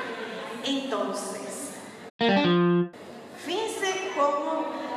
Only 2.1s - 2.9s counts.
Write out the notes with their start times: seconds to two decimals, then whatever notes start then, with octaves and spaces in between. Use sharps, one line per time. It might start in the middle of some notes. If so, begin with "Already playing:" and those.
2.21 A#3
2.29 G3
2.36 D4
2.44 F3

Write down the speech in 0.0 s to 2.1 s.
Entonces,